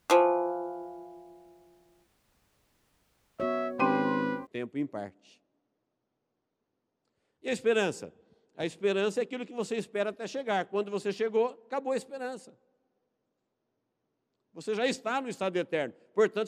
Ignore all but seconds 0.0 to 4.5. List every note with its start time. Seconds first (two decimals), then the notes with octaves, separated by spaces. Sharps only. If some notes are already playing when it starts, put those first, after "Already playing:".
0.10 E3 F3
3.40 B3 F#4 C#5 E5
3.79 G#1 C#4 G4 B4 C5 C6 D#7